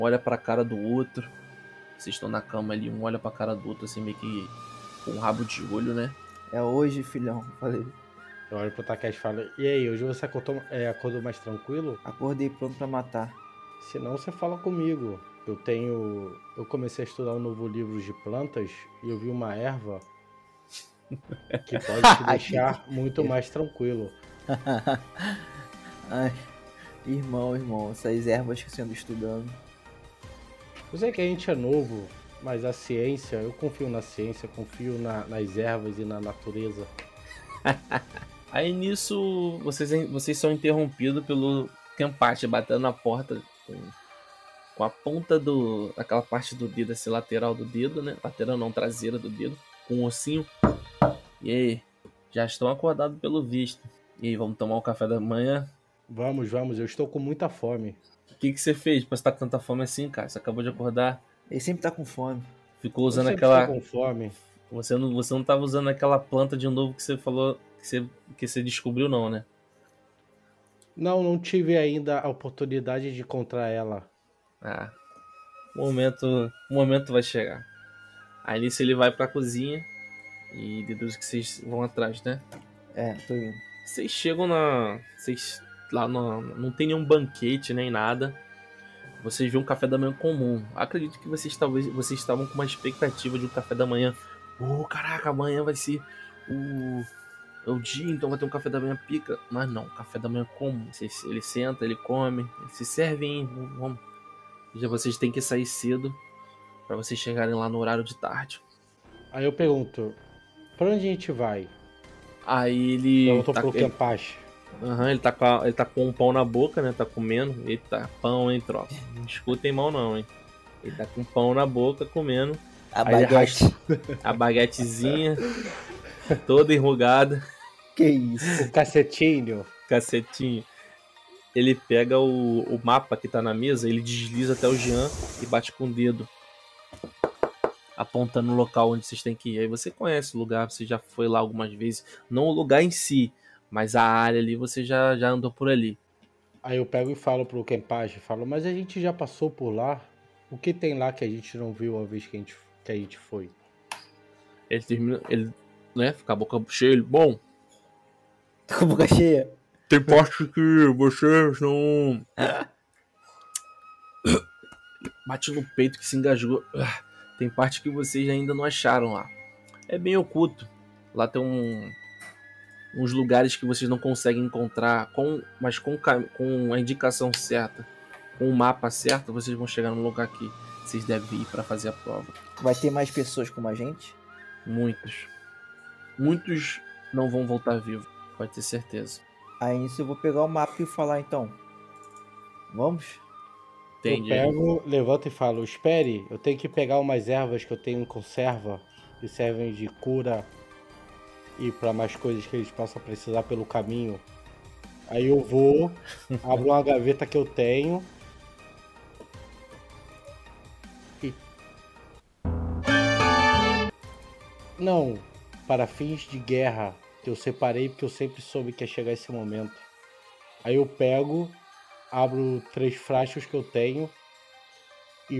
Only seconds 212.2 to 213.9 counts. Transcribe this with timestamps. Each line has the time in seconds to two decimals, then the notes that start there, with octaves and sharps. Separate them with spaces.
212.45 E1 A1 E2
212.87 A#1 A2 A3 C#4 D5 G5
213.20 F#1 F2 C3 B3 A4 G#5 D6
213.53 D#2 A#2 G#3